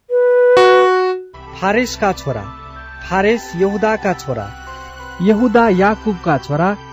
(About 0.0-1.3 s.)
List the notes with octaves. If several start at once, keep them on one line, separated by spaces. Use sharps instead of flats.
B4
F#4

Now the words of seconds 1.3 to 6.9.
फारेसका छोरा फारेस यहुदाका छोरा यहुदा याकुबका छोरा